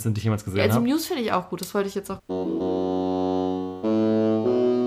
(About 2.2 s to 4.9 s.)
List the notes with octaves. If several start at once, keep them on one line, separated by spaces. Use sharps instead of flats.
F#2
E2
F#2
A2
B2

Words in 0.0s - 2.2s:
sind, die ich jemals gesehen Also habe. Muse finde ich auch gut, das wollte ich jetzt auch